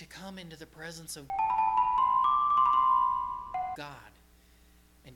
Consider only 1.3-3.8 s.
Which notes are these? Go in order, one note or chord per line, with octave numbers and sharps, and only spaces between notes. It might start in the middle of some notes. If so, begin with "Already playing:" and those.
Already playing: G5
A5
B5
A5
B5
C6
D6
D6
C6
B5
C6
F#5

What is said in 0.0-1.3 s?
to come into the presence of